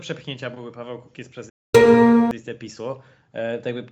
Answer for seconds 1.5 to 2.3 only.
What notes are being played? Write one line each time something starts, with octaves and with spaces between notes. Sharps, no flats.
A#3